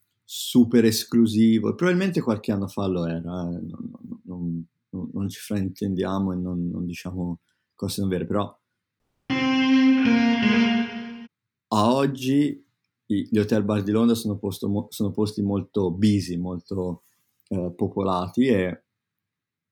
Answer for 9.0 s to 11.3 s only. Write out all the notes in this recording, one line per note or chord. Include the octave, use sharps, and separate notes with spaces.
C4
A#3
G#3
A#3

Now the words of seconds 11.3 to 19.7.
a oggi gli hotel bar di Londra sono, posto, sono posti molto busy, molto eh, popolati e,